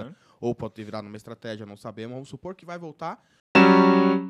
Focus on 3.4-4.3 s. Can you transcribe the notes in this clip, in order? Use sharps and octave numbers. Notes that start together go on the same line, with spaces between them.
F#3 G3 C#4 E7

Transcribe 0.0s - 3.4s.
Aham. Ou pode ter virado uma estratégia, não sabemos. Vamos supor que vai voltar.